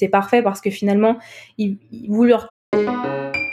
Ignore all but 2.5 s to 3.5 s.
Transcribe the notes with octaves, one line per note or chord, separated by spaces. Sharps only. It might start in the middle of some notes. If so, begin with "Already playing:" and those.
G#3
B3
C#3
D7